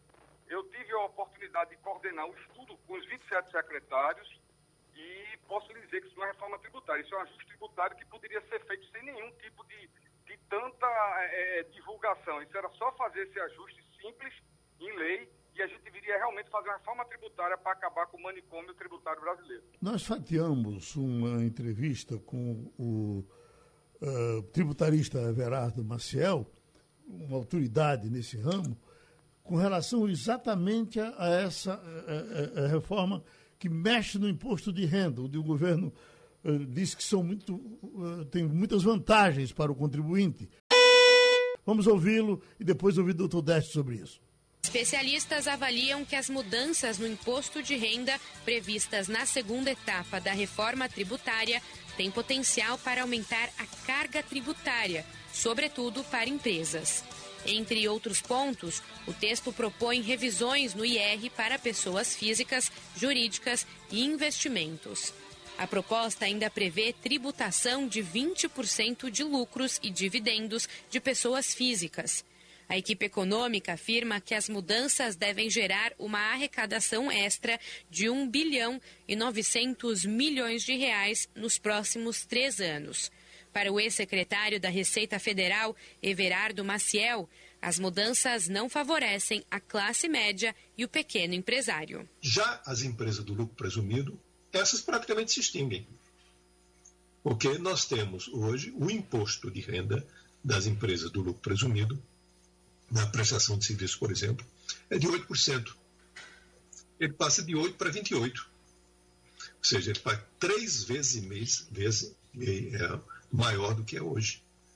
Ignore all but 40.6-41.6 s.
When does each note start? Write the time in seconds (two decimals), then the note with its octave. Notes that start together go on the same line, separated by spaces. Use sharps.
40.71 B4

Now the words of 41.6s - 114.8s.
Vamos ouvi-lo e depois ouvir o doutor Deste sobre isso. Especialistas avaliam que as mudanças no imposto de renda previstas na segunda etapa da reforma tributária têm potencial para aumentar a carga tributária, sobretudo para empresas. Entre outros pontos, o texto propõe revisões no IR para pessoas físicas, jurídicas e investimentos. A proposta ainda prevê tributação de 20% de lucros e dividendos de pessoas físicas. A equipe econômica afirma que as mudanças devem gerar uma arrecadação extra de 1 bilhão e 900 milhões de reais nos próximos três anos. Para o ex-secretário da Receita Federal, Everardo Maciel, as mudanças não favorecem a classe média e o pequeno empresário. Já as empresas do lucro presumido, essas praticamente se extinguem. Porque nós temos hoje o imposto de renda das empresas do lucro presumido na prestação de serviço, por exemplo, é de 8%. Ele passa de 8% para 28%. Ou seja, ele paga três vezes e meio, vezes, é, maior do que é hoje.